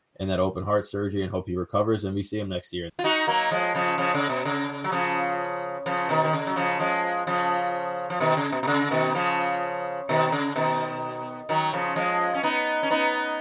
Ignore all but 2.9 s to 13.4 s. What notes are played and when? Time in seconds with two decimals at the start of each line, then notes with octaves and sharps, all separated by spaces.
2.99 F4
3.04 D#4 F#4
3.27 F#3 A#3
3.51 F3 G#3
3.75 C#3 F3
3.98 C#3 F3
4.14 C#3
4.29 B2
4.45 C#3
4.84 F#3
4.92 C#3 F3
5.86 C#3 F3
6.09 B2 D#3
6.24 D#3
6.33 C#3
6.47 F#3
6.56 C#3 F3
6.80 F3 G#3
7.27 C#3 F3
8.10 F3
8.20 B2 D#3
8.37 C#3
8.52 B2
8.63 B2
8.67 C#3
8.91 B2 D#3
9.15 C#3 F3
10.09 B2 D#3
10.32 C#3
10.56 B2 D#3
11.49 D#3 F#3
11.73 C#3 F3
11.96 F3 G#3
12.34 C#4
12.43 B3 D#4
12.83 C#4
12.90 B3 D#4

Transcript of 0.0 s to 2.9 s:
in that open heart surgery and hope he recovers and we see him next year